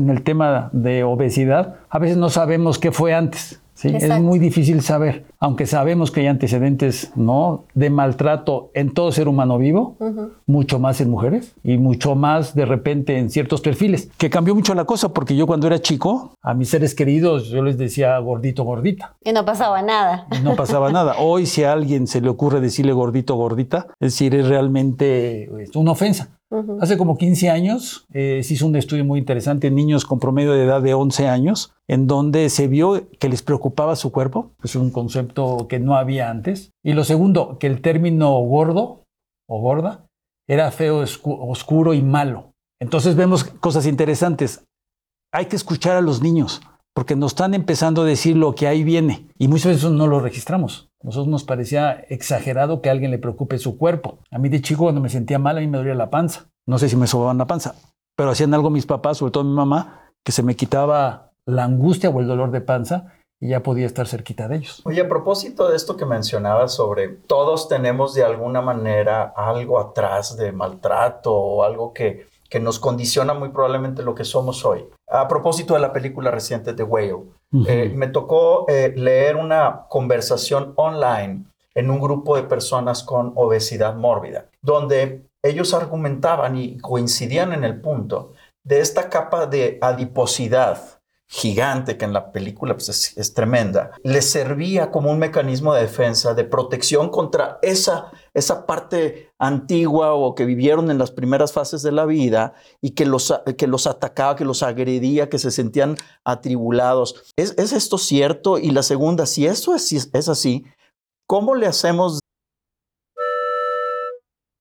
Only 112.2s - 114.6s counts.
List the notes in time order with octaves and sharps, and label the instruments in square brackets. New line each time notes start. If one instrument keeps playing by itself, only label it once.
[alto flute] B4 [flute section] D5 E6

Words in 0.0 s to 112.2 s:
en el tema de obesidad, a veces no sabemos qué fue antes. ¿sí? Es muy difícil saber, aunque sabemos que hay antecedentes ¿no? de maltrato en todo ser humano vivo, mucho más en mujeres y mucho más de repente en ciertos perfiles, que cambió mucho la cosa porque yo cuando era chico, a mis seres queridos yo les decía gordito, gordita. Y no pasaba nada. no pasaba nada. Hoy si a alguien se le ocurre decirle gordito, gordita, es decir, es realmente pues, una ofensa. Hace como 15 años eh, se hizo un estudio muy interesante en niños con promedio de edad de 11 años, en donde se vio que les preocupaba su cuerpo, es un concepto que no había antes. Y lo segundo, que el término gordo o gorda era feo, oscuro y malo. Entonces vemos cosas interesantes. Hay que escuchar a los niños. porque nos están empezando a decir lo que ahí viene y muchas veces no lo registramos. Nosotros nos parecía exagerado que alguien le preocupe su cuerpo. A mí de chico cuando me sentía mal a mí me dolía la panza. No sé si me sobaban la panza, pero hacían algo mis papás, sobre todo mi mamá, que se me quitaba la angustia o el dolor de panza y ya podía estar cerquita de ellos. Oye, a propósito de esto que mencionabas sobre todos tenemos de alguna manera algo atrás de maltrato o algo que, que nos condiciona muy probablemente lo que somos hoy. A propósito de la película reciente de Whale, eh, me tocó eh, leer una conversación online en un grupo de personas con obesidad mórbida, donde ellos argumentaban y coincidían en el punto de esta capa de adiposidad gigante que en la película pues, es, tremenda, les servía como un mecanismo de defensa, de protección contra esa, esa parte antigua o que vivieron en las primeras fases de la vida y que los, que los atacaba, que los agredía, que se sentían atribulados. ¿Es, esto cierto? Y la segunda, si eso es, es así, ¿cómo le hacemos